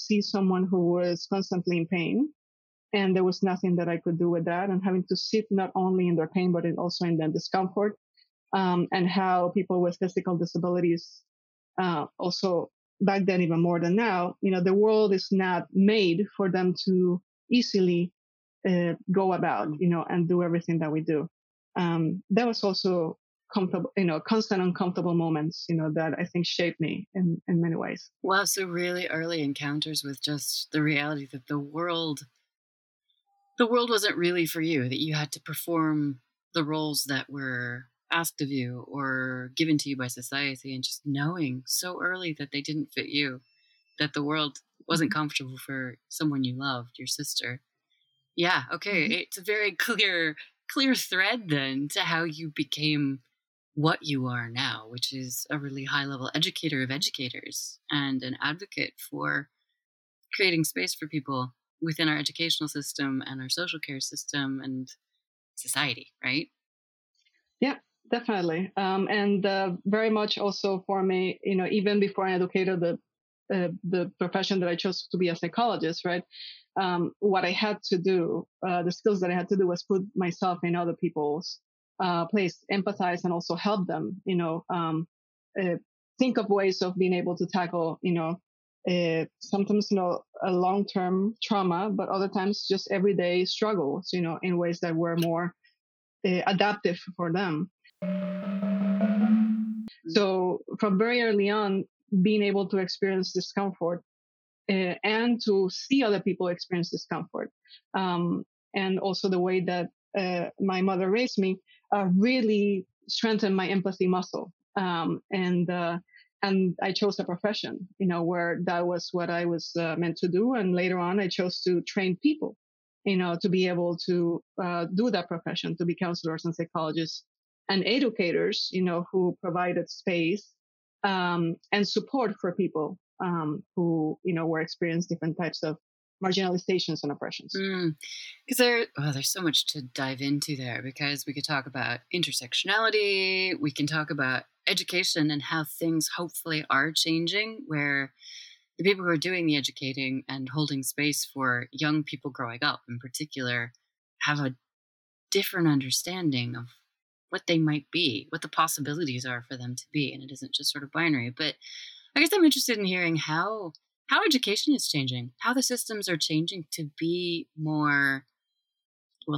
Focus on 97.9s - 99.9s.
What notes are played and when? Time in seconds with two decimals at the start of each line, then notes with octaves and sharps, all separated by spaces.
98.02 F#3
98.22 F#3
98.42 G3
98.62 G3
98.81 G3
99.01 G#3
99.21 A3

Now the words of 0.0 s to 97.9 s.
see someone who was constantly in pain and there was nothing that I could do with that and having to sit not only in their pain, but also in their discomfort, um, and how people with physical disabilities, uh, also back then, even more than now, you know, the world is not made for them to easily, uh, go about, you know, and do everything that we do. Um, that was also comfortable, you know, constant uncomfortable moments, you know, that I think shaped me in, in many ways. Wow. So really early encounters with just the reality that the world, the world wasn't really for you, that you had to perform the roles that were asked of you or given to you by society and just knowing so early that they didn't fit you, that the world wasn't mm-hmm. comfortable for someone you loved, your sister. Yeah. Okay. Mm-hmm. It's a very clear, clear thread then to how you became what you are now, which is a really high level educator of educators and an advocate for creating space for people within our educational system and our social care system and society, right? Yeah, definitely. Um, and uh, very much also for me, you know, even before I educated the uh, the profession that I chose to be a psychologist, right? Um, what I had to do, uh, the skills that I had to do was put myself in other people's uh, place, empathize, and also help them. You know, um, uh, think of ways of being able to tackle. You know, uh, sometimes you know a long-term trauma, but other times just everyday struggles. You know, in ways that were more uh, adaptive for them.